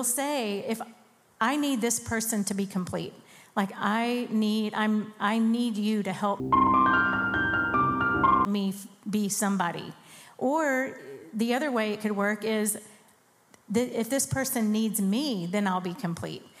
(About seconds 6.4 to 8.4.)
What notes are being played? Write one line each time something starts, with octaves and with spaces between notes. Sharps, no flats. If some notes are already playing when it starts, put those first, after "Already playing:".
Already playing: C2 C3
C2 C6
C6
D6
G6
G3 F6
F6
C2 G6
F6
C3 D6
F6
C2
C6
D6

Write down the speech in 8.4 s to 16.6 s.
me be somebody. Or the other way it could work is that if this person needs me, then I'll be complete.